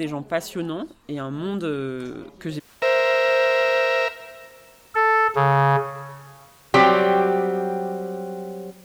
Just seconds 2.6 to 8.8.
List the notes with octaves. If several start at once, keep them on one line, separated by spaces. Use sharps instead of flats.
A#4 C5 E5
A4
C#3
F#3 G3 C4 G4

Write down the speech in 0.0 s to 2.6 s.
des gens passionnants et un monde euh, que j'ai